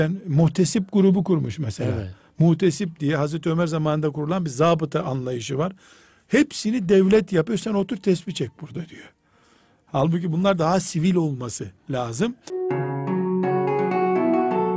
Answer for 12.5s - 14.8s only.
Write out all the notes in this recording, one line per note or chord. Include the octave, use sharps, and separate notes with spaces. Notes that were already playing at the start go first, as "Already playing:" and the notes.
Already playing: F#4
C#3
F#3
C#3 F#4
G#4
F#3
F#4
B2 E4
F#4
F#3 A4